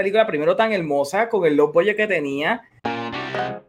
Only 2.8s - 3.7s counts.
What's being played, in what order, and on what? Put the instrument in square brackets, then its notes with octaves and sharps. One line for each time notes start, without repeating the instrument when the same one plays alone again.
[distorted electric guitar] A#2 [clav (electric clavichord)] A#3 [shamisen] C#4 G#5
[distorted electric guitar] C2 G3 [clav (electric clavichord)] D4 F#4 G4
[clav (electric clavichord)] F3 G#3 [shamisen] D#5 F#5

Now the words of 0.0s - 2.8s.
película, primero tan hermosa, con el low que tenía,